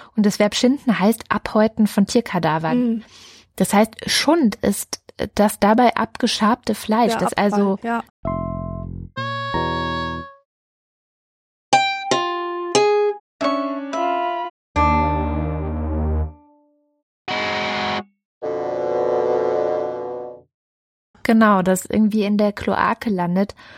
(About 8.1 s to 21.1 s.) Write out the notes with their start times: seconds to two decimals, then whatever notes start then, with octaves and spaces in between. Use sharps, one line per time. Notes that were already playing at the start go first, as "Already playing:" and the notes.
8.25 F1 E5 C6
9.17 A#2 C#5
9.54 E2 B2 A#5
11.73 G5
12.11 F4
12.75 G#4
13.41 C#4 D4 E5 C#6
13.93 F4 E5 B5
14.76 D#2 D4
17.29 G#3 F#4
18.43 F2 B2 D3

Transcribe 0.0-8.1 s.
Und das Verb schinden heißt abhäuten von Tierkadavern. Mhm. Das heißt, Schund ist das dabei abgeschabte Fleisch, das Abfall, also ja.